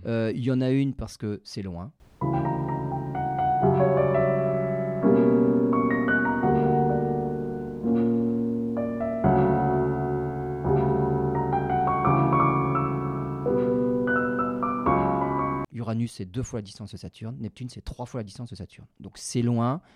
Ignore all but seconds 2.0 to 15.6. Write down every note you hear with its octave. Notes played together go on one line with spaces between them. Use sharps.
D2 C#3 E3 B5
G5
A#5
A#5
G5
F#5
F#5
F#2 C#3 G3 E5
C#5
D5
E5
B2 G3 A#3 C#4
C#6
A#6
F#6
A#5
D2 D3 G3 A#3 F#5
F#5
D5
A#2 A#3 C#4
D5
E5
D2 C#3 F#3 C#4 F#5
D2 C#3 G3
A#5
G5
F#5
C#6
D2 C#3 E3 D6
C#6
D6
E6
B2 G3 B3
F#6
E6
E6
D6
C#2 C#3 F#3 C#6
B5
C#6